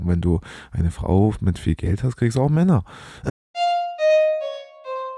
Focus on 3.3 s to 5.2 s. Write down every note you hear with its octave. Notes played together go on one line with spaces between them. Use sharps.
F5
D#5
C#5
C5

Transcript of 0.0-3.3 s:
Wenn du eine Frau mit viel Geld hast, kriegst du auch Männer.